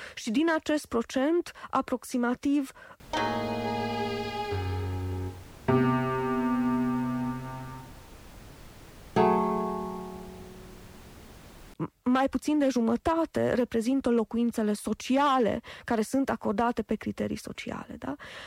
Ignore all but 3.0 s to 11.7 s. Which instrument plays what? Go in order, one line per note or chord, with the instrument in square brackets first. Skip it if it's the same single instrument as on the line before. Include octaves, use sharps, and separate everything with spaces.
[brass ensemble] A2 A#3 [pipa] F#3 D#4 [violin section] G#4
[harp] F#2
[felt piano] C3 [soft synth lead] B3
[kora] F#3 A3 G#4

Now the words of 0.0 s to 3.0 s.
și din acest procent, aproximativ